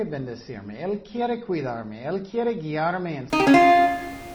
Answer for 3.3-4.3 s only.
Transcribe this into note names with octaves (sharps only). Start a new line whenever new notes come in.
D#4
G4
C#4
F4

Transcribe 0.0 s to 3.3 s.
bendecirme. Él quiere cuidarme. Él quiere guiarme en